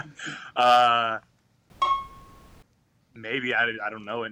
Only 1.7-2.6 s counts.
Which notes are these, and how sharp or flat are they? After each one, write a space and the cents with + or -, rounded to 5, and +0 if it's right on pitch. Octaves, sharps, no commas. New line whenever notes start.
C#6 -30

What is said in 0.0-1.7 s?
Uh,